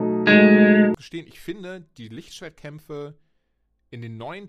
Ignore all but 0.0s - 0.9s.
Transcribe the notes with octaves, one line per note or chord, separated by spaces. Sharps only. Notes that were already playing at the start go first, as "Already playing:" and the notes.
Already playing: B2 F#3 A3 D#4
B2 F#3 G#3 A3 D#4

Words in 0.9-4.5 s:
gestehen, ich finde die Lichtschwertkämpfe in den neuen